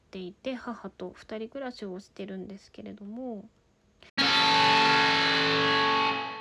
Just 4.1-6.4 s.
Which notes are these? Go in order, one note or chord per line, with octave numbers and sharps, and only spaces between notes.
C#4 A4